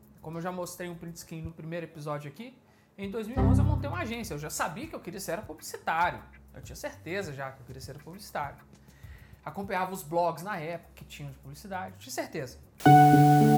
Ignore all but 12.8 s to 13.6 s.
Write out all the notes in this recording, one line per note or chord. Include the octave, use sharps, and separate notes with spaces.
D3 F#5
D3
A3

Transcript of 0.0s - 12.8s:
Como eu já mostrei um print screen no primeiro episódio aqui, em 2011 eu montei uma agência. Eu já sabia que eu queria ser publicitário. Eu tinha certeza já que eu queria ser publicitário. Acompanhava os blogs na época que tinham de publicidade, tinha certeza.